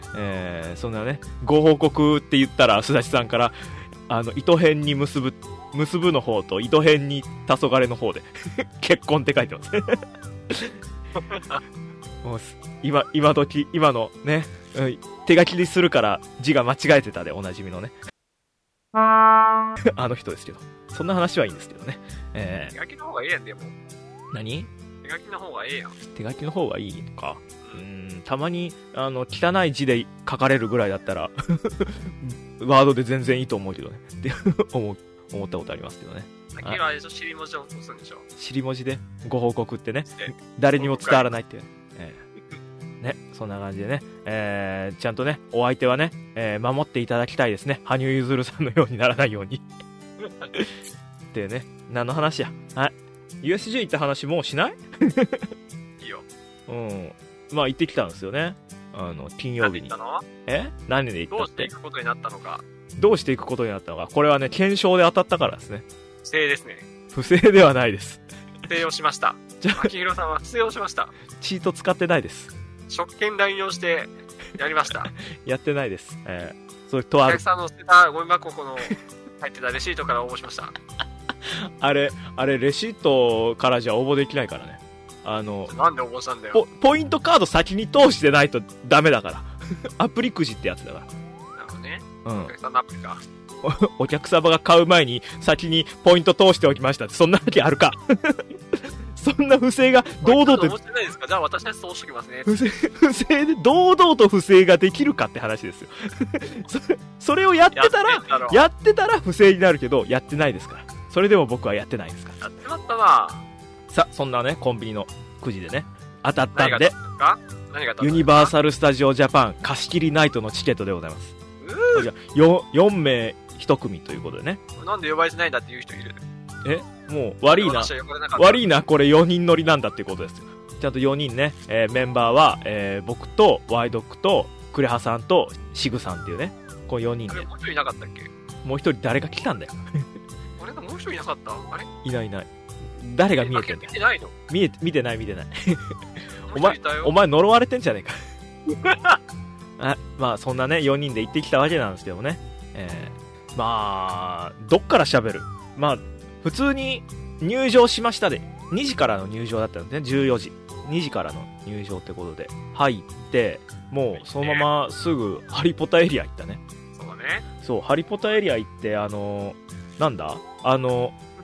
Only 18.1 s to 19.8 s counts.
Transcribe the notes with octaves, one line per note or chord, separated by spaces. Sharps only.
A3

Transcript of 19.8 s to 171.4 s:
あの人ですけど。そんな話はいいんですけどね。え手書きの方がええやん、でも。ー、何？手書きの方がええやん。手書きの方がいいのか。うーん、たまに、あの、汚い字で書かれるぐらいだったら、ワードで全然いいと思うけどね。って思う、思ったことありますけどね。秋広はあれでしょ、尻文字を押すんでしょ。尻文字で？ご報告ってねで、誰にも伝わらないってい。えーね、そんな感じでね、えー、ちゃんとね、お相手はね、えー、守っていただきたいですね。羽生結弦さんのようにならないように。ってね、何の話や？はい。USJ 行った話もうしない？いいよ。うん。まあ行ってきたんですよね。あの、金曜日に何で行った。どうしてていくことになったのか。どうしていくことになったのか。これはね、検証で当たったからですね。不正ですね。不正ではないです。不正をしました。じゃあ秋広さんは不正をしました。チート使ってないです。職権乱用して、やりました。やってないです。えー、そういうとあるお客。さんの捨てたゴミ箱この、入ってたレシートから応募しました。あれ、あれ、レシートからじゃ応募できないからね。あの、なんで応募したんだよ。ポ、ポイントカード先に通してないとダメだから。アプリくじってやつだかなるほどね。ら。うんお。客さんのアプリか。お客様が買う前に先にポイント通しておきましたって、そんなわけあるか。そんな不正が堂々と思ってないですか？じゃあ私はそうしときますね。不正、不正で堂々と不正ができるかって話ですよ。それ、それをやってたらやっ、てんだろやってたら不正になるけど、やってないですから。それでも僕はやってないですから。やってまったなさあ、そんなね、コンビニのくじでね、当たったんで、ユニバーサル・スタジオ・ジャパン貸し切りナイトのチケットでございます。うじゃあ 4, 4名1組ということでね。ーなんで呼ばれてないんだっていう人いる？もう、悪いな。悪いな、これ4人乗りなんだっていうことですよ。ちゃんと4人ね、えーメンバーは、えー僕と、ワイドックと、クレハさんと、シグさんっていうね、この4人で。もう一人いなかったっけ？もう一人誰が来たんだよ。あれがもう一人いなかった？あれ？いないいない。誰が見えてんだよ。見てないの？見えて、見てない見てない。もう一人いたよ。お前呪われてんじゃねえか。あまあ、そんなね、4人で行ってきたわけなんですけどね。えー、まあ、どっから喋る？まあ、普通に入場しましたで、2時からの入場だったんですね、14時。2時からの入場ってことで、入って、もうそのまますぐハリポタエリア行ったね。そうだね。そう、ハリポタエリア行って、あのーなんだあの、